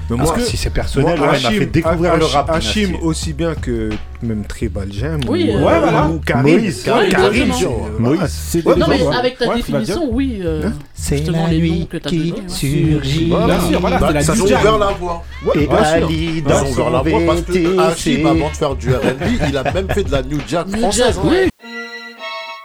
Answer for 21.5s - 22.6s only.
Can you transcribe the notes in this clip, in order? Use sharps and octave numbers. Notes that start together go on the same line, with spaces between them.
A#3 F6 B6
E5 A#5 C#6 E6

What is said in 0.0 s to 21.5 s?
Mais moi, si c'est personnel, m'a fait découvrir le rap. Hachim, aussi bien que même tribal j'aime. Ou, euh, Moïse. C'est avec ta définition, oui. Hein c'est la nuit qui surgit. Bien bah, sûr, voilà, c'est la la. Et Ali dans la voie parce que avant de faire du R&B, il a même fait de la New Jack française.